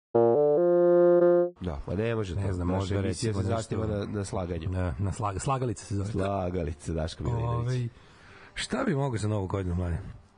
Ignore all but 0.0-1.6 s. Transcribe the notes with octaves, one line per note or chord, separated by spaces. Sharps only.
A#2
D3
F3
F3